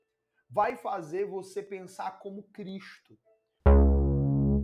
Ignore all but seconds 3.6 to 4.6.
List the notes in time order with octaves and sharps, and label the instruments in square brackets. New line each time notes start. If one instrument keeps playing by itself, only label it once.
[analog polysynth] C#2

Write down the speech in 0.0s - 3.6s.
Vai fazer você pensar como Cristo.